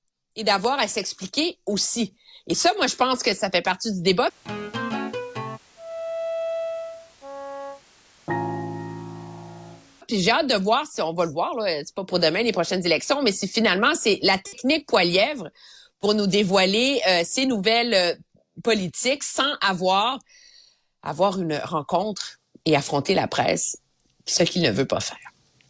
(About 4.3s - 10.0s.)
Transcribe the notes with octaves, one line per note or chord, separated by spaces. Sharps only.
E2 G#3
A#3 C4 C5
A3 C#4 F#4
B4
C3 A3
E5
C#4
A1 F4 G#5 A#5 A#6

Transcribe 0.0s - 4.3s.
et d'avoir à s'expliquer aussi. Et ça, moi, je pense que ça fait partie du débat.